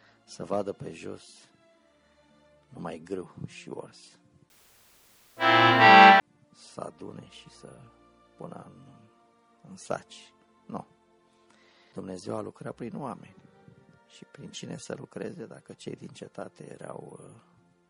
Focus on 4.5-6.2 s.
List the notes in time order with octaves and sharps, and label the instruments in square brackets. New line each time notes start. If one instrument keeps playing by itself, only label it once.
[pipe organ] A#2 C4 E4
G3 A3 E4 G4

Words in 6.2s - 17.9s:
să adune și să pună în, în saci. Nu. Dumnezeu a lucrat prin oameni. Și prin cine să lucreze dacă cei din cetate erau uh,